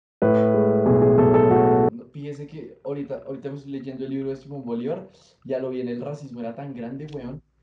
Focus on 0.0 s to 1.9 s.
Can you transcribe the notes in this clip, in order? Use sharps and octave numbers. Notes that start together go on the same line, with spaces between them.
A2 B4
G#3
B1 G#4
G#4
B1 A4
A4
A2 F#4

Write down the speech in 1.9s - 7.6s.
No, fíjese que ahorita, ahorita estoy leyendo el libro de Simón Bolívar, ya lo vi en el racismo, era tan grande, weón,